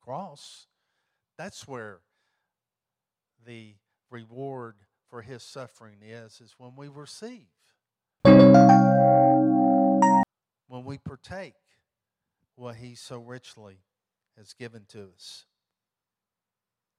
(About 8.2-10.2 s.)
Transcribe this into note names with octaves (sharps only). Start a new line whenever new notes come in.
C3 G3 C4 D#4 C#5
C#5
F5
G5
A#5